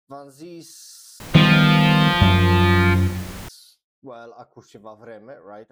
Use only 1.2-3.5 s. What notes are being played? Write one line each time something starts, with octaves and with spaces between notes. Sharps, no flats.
D#3 F3 G3 B3
F#2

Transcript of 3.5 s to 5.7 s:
well, acum ceva vreme, right?